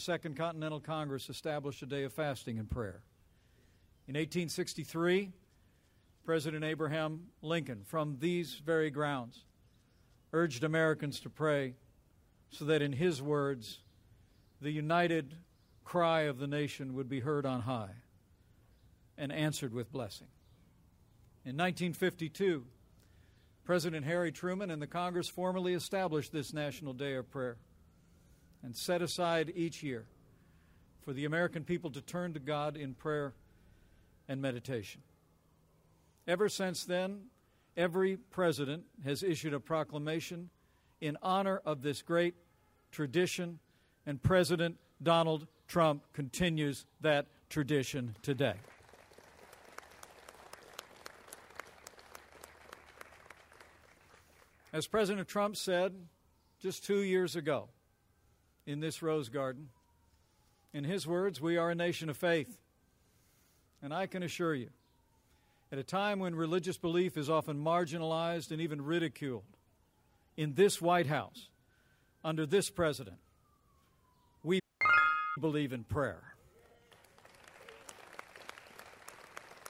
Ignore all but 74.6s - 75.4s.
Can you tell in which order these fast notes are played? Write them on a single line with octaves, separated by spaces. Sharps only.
C7 D#6 F6 D#7 G#6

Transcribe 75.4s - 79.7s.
believe in prayer.